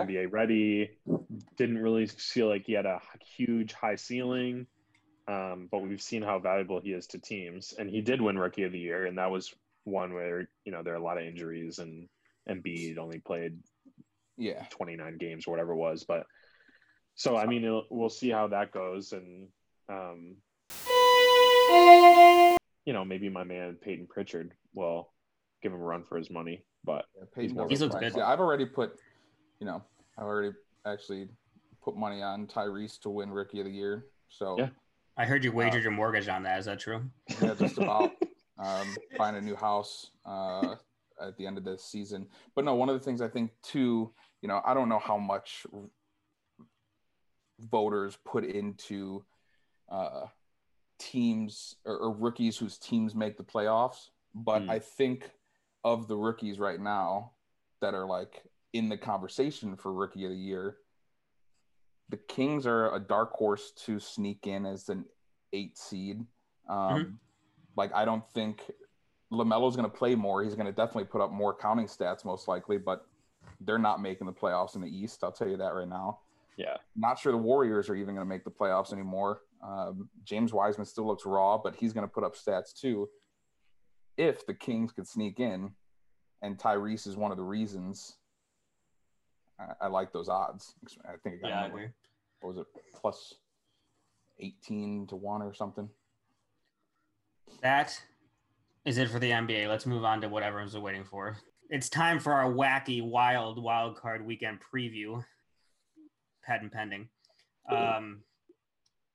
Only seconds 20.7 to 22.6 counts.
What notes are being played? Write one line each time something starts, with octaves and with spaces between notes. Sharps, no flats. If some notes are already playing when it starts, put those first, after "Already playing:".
B4
F4
F4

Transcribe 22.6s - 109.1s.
you know maybe my man Peyton Pritchard will give him a run for his money. But yeah, Peyton he's looks good. Yeah, I've already put, you know, I've already actually put money on Tyrese to win Rookie of the Year. So yeah. I heard you wagered uh, your mortgage on that. Is that true? Yeah, just about. um, find a new house. Uh, at the end of the season. But no, one of the things I think too, you know, I don't know how much voters put into uh, teams or, or, rookies whose teams make the playoffs, but mm. I think of the rookies right now that are like in the conversation for rookie of the year, the Kings are a dark horse to sneak in as an eight seed. Um, mm-hmm. Like I don't think LaMelo's going to play more. He's going to definitely put up more counting stats, most likely, but they're not making the playoffs in the East. I'll tell you that right now. Yeah. Not sure the Warriors are even going to make the playoffs anymore. Um, James Wiseman still looks raw, but he's going to put up stats too. If the Kings could sneak in, and Tyrese is one of the reasons, I, I like those odds. I think it got yeah, what was it plus eighteen to one or something. That is it for the NBA. Let's move on to what everyone's waiting for. It's time for our wacky, wild, wild card weekend preview. Patent pending. Um,